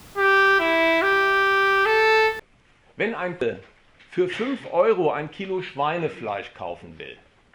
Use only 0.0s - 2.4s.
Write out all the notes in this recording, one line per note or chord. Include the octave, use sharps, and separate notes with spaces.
G4
E4
G4
A4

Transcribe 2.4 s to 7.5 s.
Wenn ein für 5 Euro ein Kilo Schweinefleisch kaufen will,